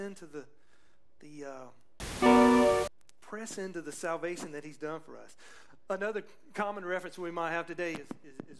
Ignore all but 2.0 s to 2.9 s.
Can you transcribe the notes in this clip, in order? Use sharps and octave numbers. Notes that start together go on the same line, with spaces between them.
B3 F#4 A#4 D5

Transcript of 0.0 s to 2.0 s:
into the, the uh,